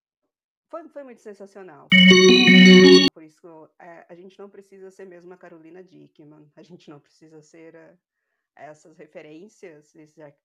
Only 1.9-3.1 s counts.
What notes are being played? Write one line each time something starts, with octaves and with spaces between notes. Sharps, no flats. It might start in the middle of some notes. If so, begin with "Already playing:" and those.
F#3
F#4
B3
F#3
F#4
C#4